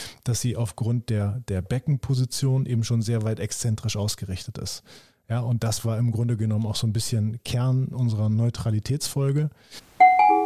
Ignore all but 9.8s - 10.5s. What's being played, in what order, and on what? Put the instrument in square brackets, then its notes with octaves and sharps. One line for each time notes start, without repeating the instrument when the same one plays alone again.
[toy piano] C#4 F#5
G#5
E4 G#4